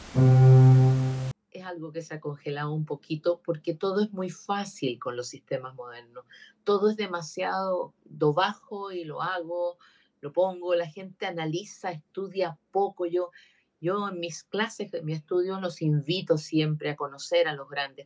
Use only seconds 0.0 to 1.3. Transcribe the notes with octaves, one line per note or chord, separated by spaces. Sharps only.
C3